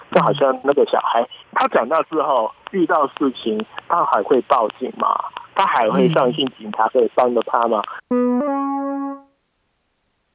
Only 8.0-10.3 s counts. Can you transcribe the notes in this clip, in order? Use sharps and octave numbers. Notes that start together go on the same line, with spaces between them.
B3
D4
C#4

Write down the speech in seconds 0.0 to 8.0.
就好像那个小孩，他长大之后遇到事情，他还会报警吗？他还会相信警察可以帮得他吗？